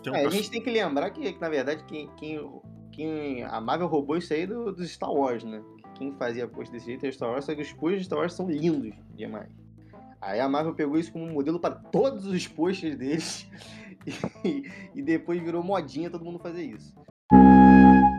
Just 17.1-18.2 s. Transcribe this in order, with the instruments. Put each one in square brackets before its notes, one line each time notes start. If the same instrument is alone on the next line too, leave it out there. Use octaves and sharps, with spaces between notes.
[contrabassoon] C2 [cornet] G#5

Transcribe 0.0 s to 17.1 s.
Tem um é, a gente tem que lembrar que, que na verdade, quem, quem quem a Marvel roubou isso aí do, dos Star Wars, né? Quem fazia post desse jeito é Star Wars, só que os posts de Star Wars são lindos demais. Aí a Marvel pegou isso como modelo para todos os posts deles e, e, depois virou modinha todo mundo fazer isso.